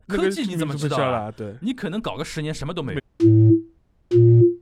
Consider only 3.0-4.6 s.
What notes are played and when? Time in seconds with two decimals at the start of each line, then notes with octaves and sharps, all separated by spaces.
3.22 A2
4.13 A#2